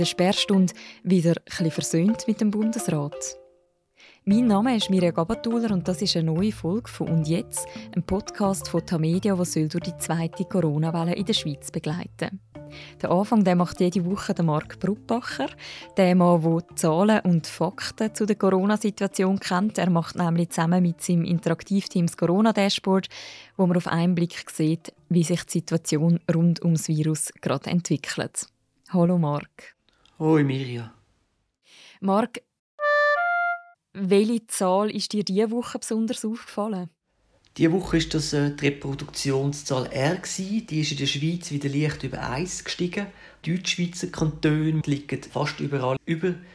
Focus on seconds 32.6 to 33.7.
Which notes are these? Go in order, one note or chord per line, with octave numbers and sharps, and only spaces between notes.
D5
F5